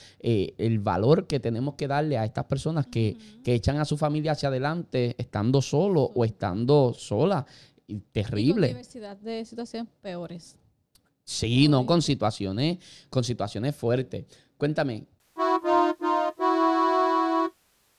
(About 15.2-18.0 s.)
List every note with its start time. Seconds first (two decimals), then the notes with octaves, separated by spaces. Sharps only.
15.38 E4 F#4
15.64 D#4 F4
16.02 D#4 F4
16.39 E4 F#4